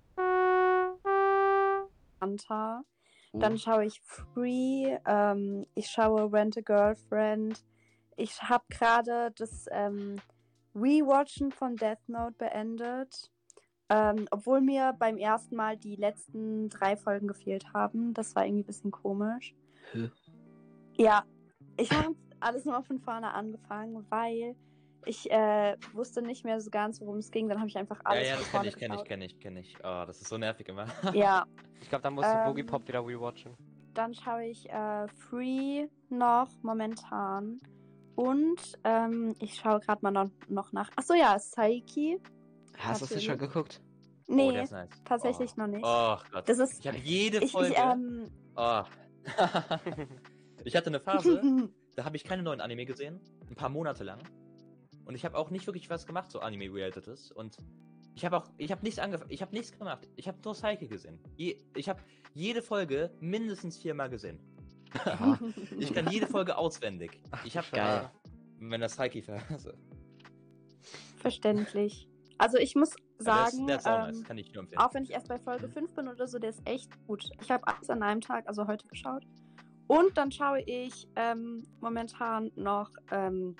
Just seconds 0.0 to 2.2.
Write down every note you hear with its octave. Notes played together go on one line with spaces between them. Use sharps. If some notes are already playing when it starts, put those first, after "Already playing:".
F#4
G4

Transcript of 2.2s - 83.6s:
Hunter. Oh. Dann schaue ich Free, ähm, ich schaue Rent a Girlfriend. Ich habe gerade das ähm, Rewatchen von Death Note beendet. Ähm, obwohl mir beim ersten Mal die letzten drei Folgen gefehlt haben. Das war irgendwie ein bisschen komisch. Hä? Ja, ich habe alles nochmal von vorne angefangen, weil ich äh, wusste nicht mehr so ganz, worum es ging. Dann habe ich einfach Ja, alles ja, von das kenne ich, kenne ich, kenne ich, kenne ich. Oh, das ist so nervig immer. Ja, Ich glaube, da musst du Ähm, Boogie Pop wieder rewatchen. dann schaue ich äh, Free noch momentan. Und ähm, ich schaue gerade mal noch, noch nach. Achso, ja, Saiki. Hast du das natürlich. schon geguckt? Oh, Nee, ist nice. tatsächlich oh. noch nicht. Oh Gott. Das ist. ich habe jede Ich, ich, Folge. ähm, oh. ich hatte eine Phase, da habe ich keine neuen Anime gesehen. Ein paar Monate lang. Und ich habe auch nicht wirklich was gemacht, so Anime-Relatates. Und ich habe auch, ich habe nichts angefangen, ich habe nichts gemacht. Ich habe nur Psyche gesehen. Je, ich habe jede Folge mindestens viermal gesehen. Ich kann jede Folge auswendig. Ich habe Geil. Wenn das Psyche-Phase. verständlich. Also ich muss sagen, ist auch ähm, nice. Kann ich nur empfehlen. auch wenn ich erst bei Folge 5 bin oder so, der ist echt gut. Ich habe alles an einem Tag, also heute geschaut. Und dann schaue ich ähm, momentan noch ähm,